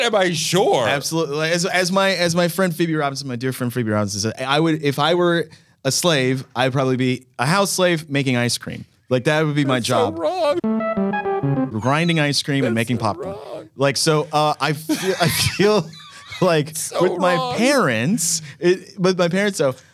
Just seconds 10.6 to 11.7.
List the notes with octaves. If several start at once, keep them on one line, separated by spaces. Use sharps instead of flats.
A3
E5
G3
G#5
G4
C#3
C4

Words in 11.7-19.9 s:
Grinding ice cream and making popcorn. wrong. Like so uh, I feel I feel like So with my wrong. parents, it, with my parents though,